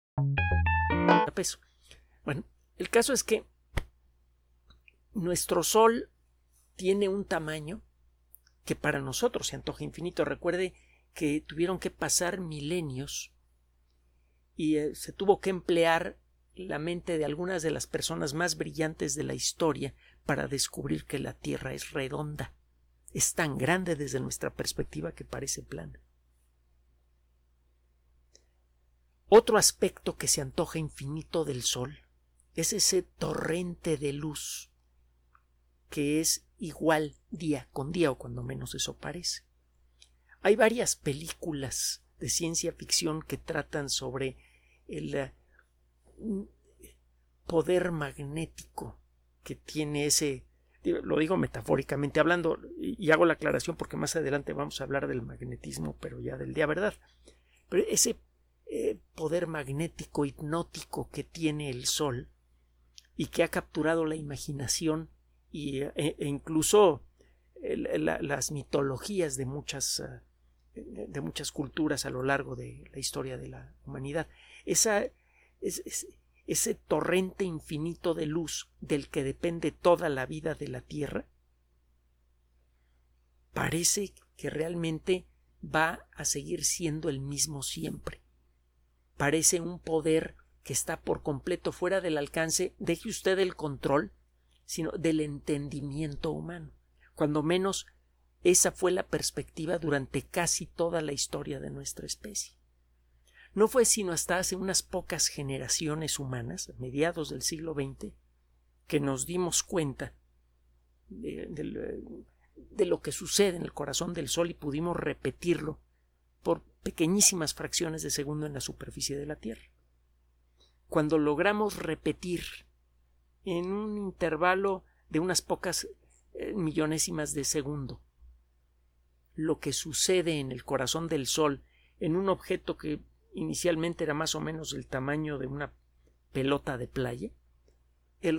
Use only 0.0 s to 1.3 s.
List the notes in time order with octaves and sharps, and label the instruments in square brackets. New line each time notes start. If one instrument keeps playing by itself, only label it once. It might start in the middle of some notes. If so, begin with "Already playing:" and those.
[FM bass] C#3
[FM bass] F2 [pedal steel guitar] G#5
[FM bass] E2
[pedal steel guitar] A5
F3 D4 A#4
[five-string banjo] A3 B4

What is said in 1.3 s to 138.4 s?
a peso. Bueno, el caso es que nuestro Sol tiene un tamaño que para nosotros se antoja infinito. Recuerde que tuvieron que pasar milenios y eh, se tuvo que emplear la mente de algunas de las personas más brillantes de la historia para descubrir que la Tierra es redonda. Es tan grande desde nuestra perspectiva que parece plana. Otro aspecto que se antoja infinito del Sol es ese torrente de luz que es igual día con día o cuando menos eso parece. Hay varias películas de ciencia ficción que tratan sobre el poder magnético que tiene ese lo digo metafóricamente hablando y hago la aclaración porque más adelante vamos a hablar del magnetismo pero ya del día verdad. Pero ese eh, poder magnético hipnótico que tiene el sol y que ha capturado la imaginación y, e, e incluso las mitologías de muchas eh, de muchas culturas a lo largo de la historia de la humanidad. Esa es, ese torrente infinito de luz del que depende toda la vida de la Tierra, parece que realmente va a seguir siendo el mismo siempre. Parece un poder que está por completo fuera del alcance, deje usted el control, sino del entendimiento humano. Cuando menos esa fue la perspectiva durante casi toda la historia de nuestra especie. No fue sino hasta hace unas pocas generaciones humanas, mediados del siglo XX, que nos dimos cuenta de, lo que sucede en el corazón del Sol y pudimos repetirlo por pequeñísimas fracciones de segundo en la superficie de la Tierra. Cuando logramos repetir en un intervalo de unas pocas eh, millonésimas de segundo lo que sucede en el corazón del Sol en un objeto que inicialmente era más o menos el tamaño de una pelota de playa, el